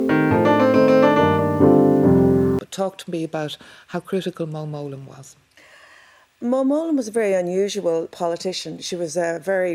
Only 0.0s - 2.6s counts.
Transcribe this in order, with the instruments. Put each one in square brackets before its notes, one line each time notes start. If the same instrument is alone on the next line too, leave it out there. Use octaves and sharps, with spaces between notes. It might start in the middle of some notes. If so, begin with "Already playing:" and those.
Already playing: [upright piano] A3 C4 G4
[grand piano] D#3
[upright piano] A2 A3 D#4 A#4 [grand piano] F3
[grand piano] D4
C4
[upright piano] D#3 A3 D#4 [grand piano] C4
[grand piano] C4
D4
[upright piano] G2 D#3 A#3 D#4 [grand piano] D4
[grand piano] D4
[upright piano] D3 G3 C4 F4 A4
F2 C3 G3